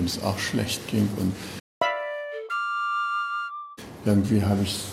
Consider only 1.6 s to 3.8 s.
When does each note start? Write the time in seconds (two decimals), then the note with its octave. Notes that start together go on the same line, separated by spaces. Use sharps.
1.81 D5 E5 F5 B5
2.32 A4
2.50 D6 F6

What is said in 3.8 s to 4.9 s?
irgendwie habe ich